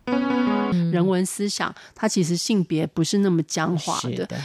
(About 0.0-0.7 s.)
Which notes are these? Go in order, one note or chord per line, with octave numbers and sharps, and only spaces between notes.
B3
C#4
B3
G#3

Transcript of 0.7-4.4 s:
人文思想，它其实性别不是那么僵化的，